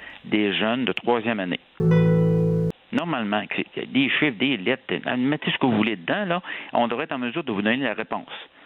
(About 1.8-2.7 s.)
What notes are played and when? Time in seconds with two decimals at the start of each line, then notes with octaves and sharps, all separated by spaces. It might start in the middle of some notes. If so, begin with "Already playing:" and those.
Already playing: A2 E3 A3 F#4 A4
1.91 B4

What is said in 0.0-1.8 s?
des jeunes de troisième année?